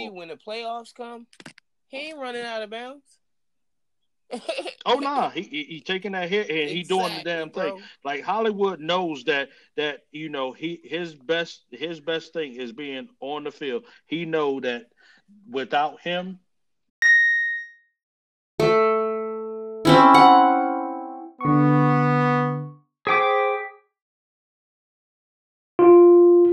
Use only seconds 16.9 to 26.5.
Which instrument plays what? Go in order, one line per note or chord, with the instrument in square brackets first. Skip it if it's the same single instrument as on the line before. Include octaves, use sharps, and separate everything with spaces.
[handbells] A#6
[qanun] A3
C4 C#4 E4
F#5
[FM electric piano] D3 C#6 [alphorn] B3
[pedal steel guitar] G#4 G5 D6 [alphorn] C5 [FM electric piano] B6
[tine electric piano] F4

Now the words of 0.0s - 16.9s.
See, when the playoffs come, he ain't running out of bounds. Oh nah, he, he he taking that hit and he doing the damn thing. bro. Like Hollywood knows that that you know he his best his best thing is being on the field. He know that without him,